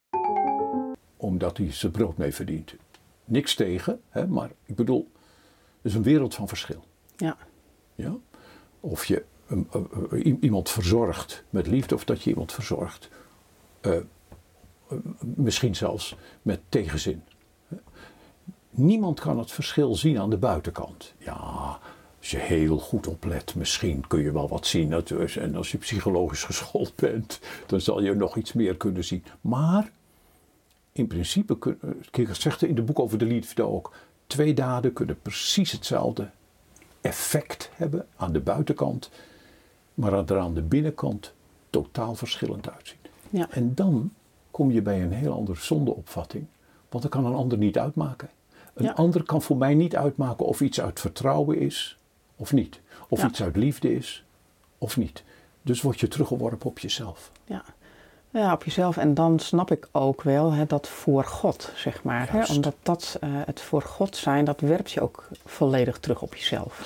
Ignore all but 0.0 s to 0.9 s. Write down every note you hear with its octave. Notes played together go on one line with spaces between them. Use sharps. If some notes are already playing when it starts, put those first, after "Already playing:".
F#4 A5
G#5
G#3
G5
C#4 G#5
A4
C4